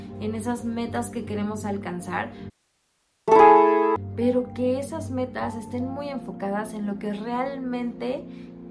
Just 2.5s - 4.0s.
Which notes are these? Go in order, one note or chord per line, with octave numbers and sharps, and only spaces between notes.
A3 E4 G#4 A4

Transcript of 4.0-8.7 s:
pero que esas metas estén muy enfocadas en lo que realmente